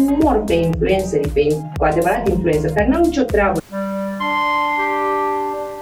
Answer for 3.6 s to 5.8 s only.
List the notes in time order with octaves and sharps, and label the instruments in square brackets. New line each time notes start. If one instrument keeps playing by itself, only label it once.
[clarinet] G3
[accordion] D4 [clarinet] C6
[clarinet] G4